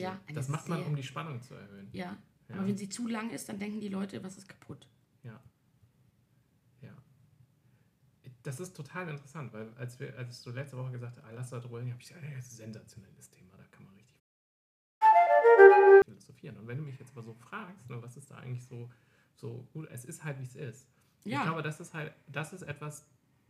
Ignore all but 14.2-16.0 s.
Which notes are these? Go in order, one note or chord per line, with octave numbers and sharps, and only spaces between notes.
A5
F5
D5
A#4
G4
G#5
G4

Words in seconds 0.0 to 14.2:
Ja, eine das macht man, um die Spannung zu erhöhen. Ja. Ja. Aber wenn sie zu lang ist, dann denken die Leute, was ist kaputt. Ja. Ja. Das ist total interessant, weil als, wir, als du letzte Woche gesagt hast, ah, lass da drüber habe ich gesagt, ja, das ist ein sensationelles Thema, da kann man richtig